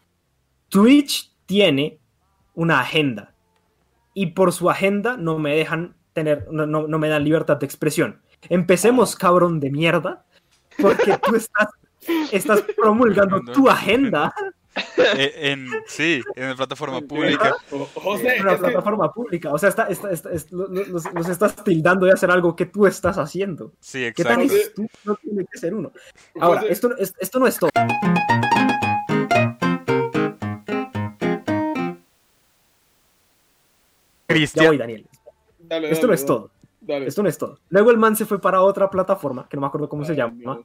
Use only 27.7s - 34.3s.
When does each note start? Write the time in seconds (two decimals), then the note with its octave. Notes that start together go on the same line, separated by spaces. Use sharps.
27.76 A#2 F5
27.89 G#5
28.02 F3 G#3
28.16 G#5
28.29 A#2 A#5
28.43 G#5
28.51 A#5
28.55 G#3 G#5
28.59 C4
28.69 G#5
28.82 G#2 G#5
29.09 D#3 G#3 C4
29.31 F5
29.35 A#2 D#5
29.62 F3 C4 C5
29.88 C3 A#4
30.14 D#3 G#3 C4
30.42 G#2
30.68 G#3 C4
30.95 G#2
31.22 F3 G#3 C4
31.48 G#2 D#4
31.75 F3 C4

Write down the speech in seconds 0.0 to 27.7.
Twitch tiene una agenda y por su agenda no me dejan tener, no, no, no me dan libertad de expresión. Empecemos, cabrón de mierda, porque tú estás, estás promulgando tu agenda en, sí, en la plataforma pública. José, en que- plataforma pública. O sea, está, está- los, los estás tildando de hacer algo que tú estás haciendo. Sí, ¿Qué tan exacto. Estúpido tiene que ser uno? Ahora, José, esto, no- es- esto no es todo.